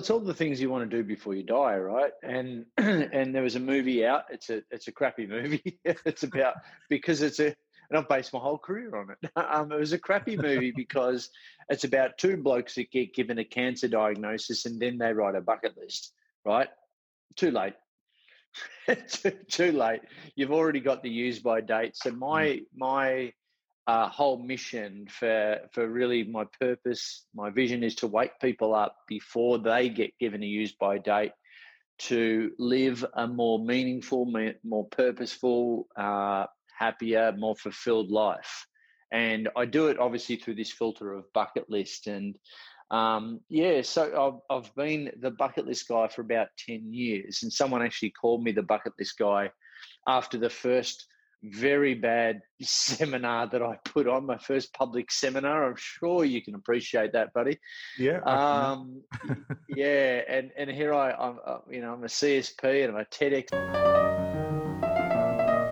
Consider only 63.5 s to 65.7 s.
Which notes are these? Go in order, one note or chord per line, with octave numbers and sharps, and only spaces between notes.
F#2 C#5
F#2
D5
F#2 D5
D#5
F#2
F#2
D#3
D#3
F#2
F3 E5
F3 F5
A#2 E5
A#2
E5
A#2 D#5